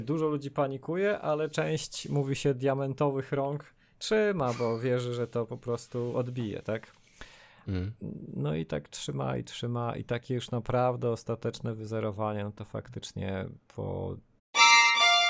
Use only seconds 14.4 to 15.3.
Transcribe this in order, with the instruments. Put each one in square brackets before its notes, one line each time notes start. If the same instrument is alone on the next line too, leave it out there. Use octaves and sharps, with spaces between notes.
[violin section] A#5 D6 E6 C7
F5 D6